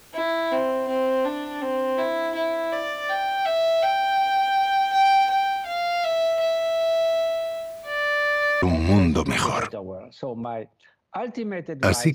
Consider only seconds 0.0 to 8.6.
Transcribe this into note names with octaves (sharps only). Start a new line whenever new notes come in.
E4
C4
C4
D4
C4
E4
E4
D5
G5
E5
G5
G5
G5
F5
E5
E5
D5